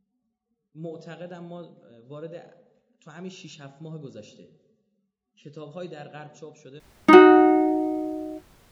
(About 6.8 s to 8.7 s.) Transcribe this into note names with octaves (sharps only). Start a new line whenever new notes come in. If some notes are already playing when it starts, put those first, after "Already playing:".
D#4 F#4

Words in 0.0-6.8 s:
معتقدم ما وارد تو همین 6 7 ماه گذشته. کتاب های در غرب چاپ شده.